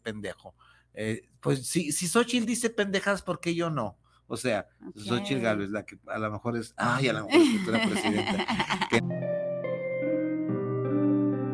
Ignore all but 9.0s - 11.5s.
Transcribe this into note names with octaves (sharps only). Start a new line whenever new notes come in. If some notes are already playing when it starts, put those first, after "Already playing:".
Already playing: C3 F3
D#5
D5
C5
D4
D#4
B2 G3
C4
D4
C4